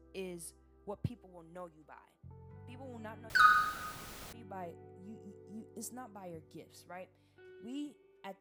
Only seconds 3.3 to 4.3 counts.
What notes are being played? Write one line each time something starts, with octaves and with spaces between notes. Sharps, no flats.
D#6 F#6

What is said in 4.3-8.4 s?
you by you, you, it's not by your gifts, right? We at